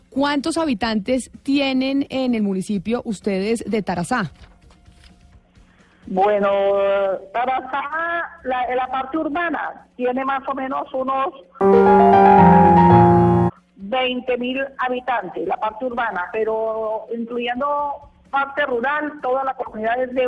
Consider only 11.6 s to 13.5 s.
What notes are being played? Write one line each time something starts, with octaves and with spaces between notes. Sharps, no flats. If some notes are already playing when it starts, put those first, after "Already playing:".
G3 G4
A#4
G3 G#5
F5
G3 G5
G#5
F2 A#5
G#5
F3 G#5
A#5
A#2 G#5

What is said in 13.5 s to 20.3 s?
20 mil habitantes, la parte urbana, pero incluyendo parte rural, toda la comunidad es de